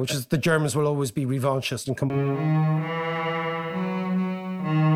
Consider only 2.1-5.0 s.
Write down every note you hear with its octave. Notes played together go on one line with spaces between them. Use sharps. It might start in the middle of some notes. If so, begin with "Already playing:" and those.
Already playing: C#3
D#3
E3
F#3
F#3
D#3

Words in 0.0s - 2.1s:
which is the Germans will always be revanchist and come